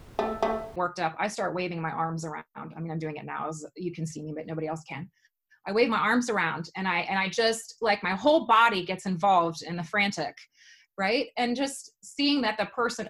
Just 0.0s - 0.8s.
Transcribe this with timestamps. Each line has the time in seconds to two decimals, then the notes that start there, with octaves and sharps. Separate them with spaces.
0.19 A3
0.42 A3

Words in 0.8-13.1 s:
worked up, I start waving my arms around. I mean, I'm doing it now as you can see me, but nobody else can. I wave my arms around and I and I just like my whole body gets involved in the frantic right and just seeing that the person